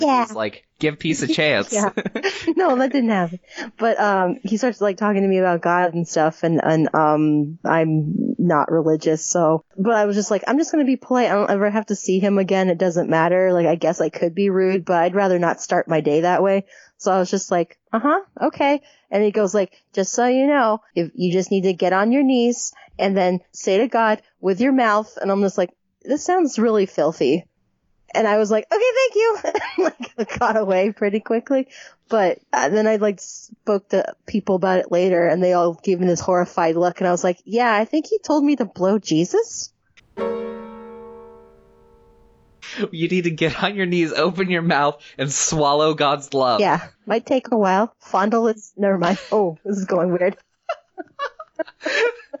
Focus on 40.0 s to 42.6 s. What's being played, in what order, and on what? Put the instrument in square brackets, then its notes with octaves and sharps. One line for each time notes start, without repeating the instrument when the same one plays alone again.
[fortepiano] G3 A3 A#4 C#5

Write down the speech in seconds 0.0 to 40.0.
yeah. who's like, give peace a chance. Yeah. no, that didn't happen. But um he starts like talking to me about God and stuff and and um I'm not religious, so but I was just like I'm just going to be polite. I don't ever have to see him again. It doesn't matter. Like I guess I could be rude, but I'd rather not start my day that way. So I was just like, "Uh-huh, okay." And he goes like, "Just so you know, if you just need to get on your knees and then say to God with your mouth." And I'm just like, "This sounds really filthy." And I was like, okay, thank you. like, got away pretty quickly. But uh, then I like spoke to people about it later and they all gave me this horrified look. And I was like, yeah, I think he told me to blow Jesus.